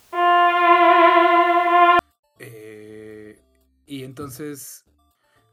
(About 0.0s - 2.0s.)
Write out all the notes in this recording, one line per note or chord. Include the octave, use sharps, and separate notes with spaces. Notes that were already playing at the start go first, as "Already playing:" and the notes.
F4
F4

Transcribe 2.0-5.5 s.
Eh, y entonces